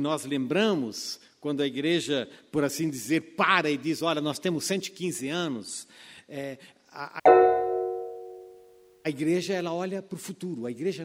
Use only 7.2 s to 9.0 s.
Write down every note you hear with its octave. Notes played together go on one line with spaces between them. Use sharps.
F#4 A#4 C5 E5 F#5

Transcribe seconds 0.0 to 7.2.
nós lembramos quando a igreja, por assim dizer, para e diz: Olha, nós temos 115 anos, é, a,